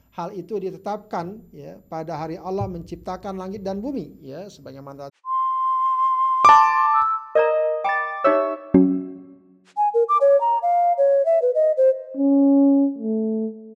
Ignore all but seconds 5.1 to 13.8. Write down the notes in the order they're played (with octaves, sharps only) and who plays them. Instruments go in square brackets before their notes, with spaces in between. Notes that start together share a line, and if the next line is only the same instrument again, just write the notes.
[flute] C6
[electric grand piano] A5 D6
[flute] E6
[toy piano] A#4 D5 A#5 [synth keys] D#5
[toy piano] G5 B5 [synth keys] D6 A6
[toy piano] D#4 G4 C#5 [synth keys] E5 C#6 E6
[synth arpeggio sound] F#3 C#4 F#4
[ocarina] G#5
A#4
D6
C#5
A#5
F5
C#5
E5
B4
D#5
C5
[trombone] C#4
A3